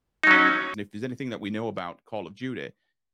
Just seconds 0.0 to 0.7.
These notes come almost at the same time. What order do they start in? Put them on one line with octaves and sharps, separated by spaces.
D#4 F#3 C#4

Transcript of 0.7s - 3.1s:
And if there's anything that we know about Call of Duty,